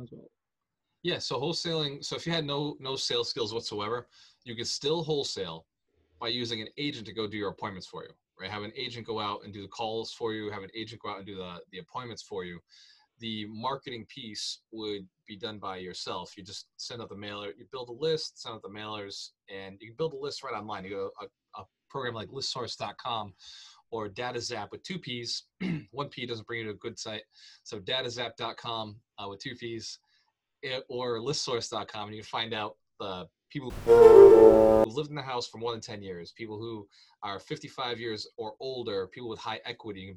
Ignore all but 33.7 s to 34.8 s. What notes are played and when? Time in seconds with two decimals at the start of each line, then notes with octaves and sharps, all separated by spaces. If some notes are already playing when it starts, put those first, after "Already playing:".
33.87 A#2 A#4
34.01 A4
34.14 G4
34.28 A2 A4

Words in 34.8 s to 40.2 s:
who've lived in the house for more than 10 years, people who are 55 years or older, people with high equity. You can